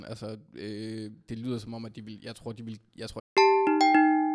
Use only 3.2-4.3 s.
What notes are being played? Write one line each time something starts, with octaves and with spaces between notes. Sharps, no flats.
G4 A5
D#4
G5
D#4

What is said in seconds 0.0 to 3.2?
Altså, øh, det lyder som om, at de vil, jeg, tror, de vil, jeg tror